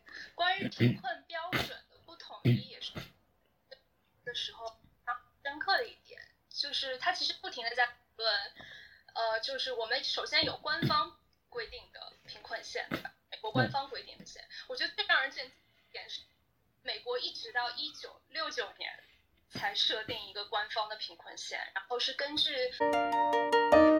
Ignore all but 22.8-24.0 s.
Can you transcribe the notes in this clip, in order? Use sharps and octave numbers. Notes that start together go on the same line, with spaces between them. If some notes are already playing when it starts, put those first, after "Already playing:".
Already playing: D4 A#4 D5
F5
A#5
A#4
A#4
D#4 D5 D#5